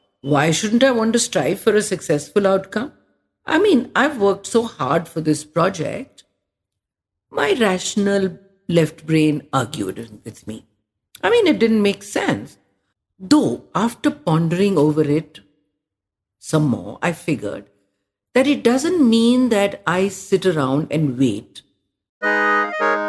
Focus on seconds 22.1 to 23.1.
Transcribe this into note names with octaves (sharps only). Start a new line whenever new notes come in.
G#3 D#4 G#4 B4 D#5
F5
D#5
G#3 D#4 G#4 A#4 C#5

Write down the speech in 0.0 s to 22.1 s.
why shouldn't I want to strive for a successful outcome? I mean, I've worked so hard for this project. My rational left brain argued with me. I mean, it didn't make sense. Though, after pondering over it some more, I figured that it doesn't mean that I sit around and wait